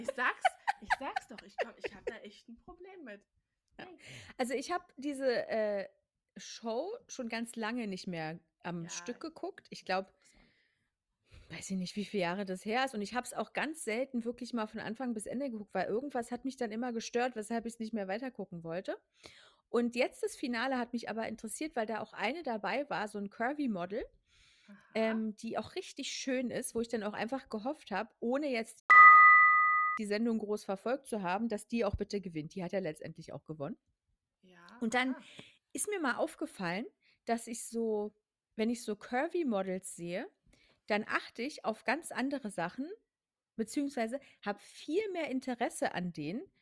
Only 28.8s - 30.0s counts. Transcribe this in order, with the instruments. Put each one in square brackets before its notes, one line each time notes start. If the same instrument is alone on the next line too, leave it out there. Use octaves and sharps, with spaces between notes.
[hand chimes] D#6 B6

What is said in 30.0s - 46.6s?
die Sendung groß verfolgt zu haben, dass die auch bitte gewinnt. Die hat ja letztendlich auch gewonnen. ja, und dann- aha. ist mir mal aufgefallen, dass ich so, wenn ich so Curvy-Models sehe, dann achte ich auf ganz andere Sachen, beziehungsweise habe viel mehr Interesse an denen